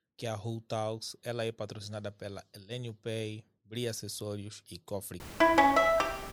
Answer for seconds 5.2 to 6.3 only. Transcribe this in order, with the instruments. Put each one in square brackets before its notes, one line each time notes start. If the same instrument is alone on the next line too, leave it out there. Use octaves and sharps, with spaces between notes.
[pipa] E4
C#4
E5
G4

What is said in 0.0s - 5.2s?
que é a Who Talks, ela é patrocinada pela Elenio Pay, Bri Acessórios e Cofre